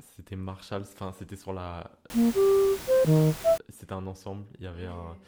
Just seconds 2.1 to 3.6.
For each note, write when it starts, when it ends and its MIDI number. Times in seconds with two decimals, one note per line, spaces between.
2.14 2.29 58
2.35 2.72 67
2.88 3.03 72
3.06 3.29 51
3.45 3.53 76